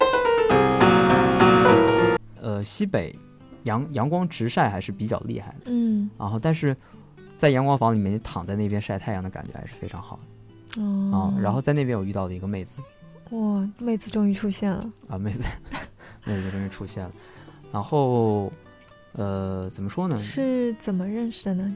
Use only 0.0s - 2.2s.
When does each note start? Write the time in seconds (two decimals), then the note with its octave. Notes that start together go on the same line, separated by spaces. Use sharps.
0.01 C5
0.13 B4
0.25 A#4
0.38 A4
0.50 C2 G#4
0.80 A#2 F#3
1.10 C2
1.39 A#2 F#3
1.65 B4
1.68 A2 A#4
1.88 A#4
1.98 F3